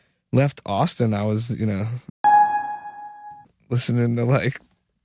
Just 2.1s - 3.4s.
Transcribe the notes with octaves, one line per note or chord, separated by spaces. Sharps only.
G#5